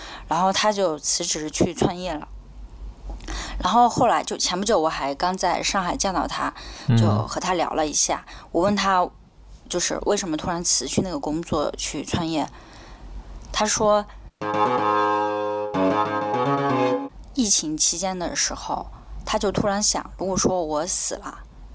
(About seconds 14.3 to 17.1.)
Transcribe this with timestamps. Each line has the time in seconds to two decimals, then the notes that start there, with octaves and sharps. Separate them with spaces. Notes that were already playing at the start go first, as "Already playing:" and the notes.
14.41 G#2
14.54 G#2
14.65 B2
14.78 G#2
15.74 F#2
15.90 G#2
16.05 G#2
16.21 G#2
16.34 B2
16.45 C#3
16.57 C#3
16.69 B2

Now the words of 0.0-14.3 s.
然后他就辞职去创业了。然后后来就前不久我还刚在上海见到他，就和他聊了一下。我问他，就是为什么突然辞去那个工作去创业？他说，